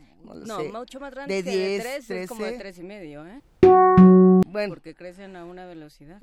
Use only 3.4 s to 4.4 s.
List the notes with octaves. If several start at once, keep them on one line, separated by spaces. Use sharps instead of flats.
F#4
F#3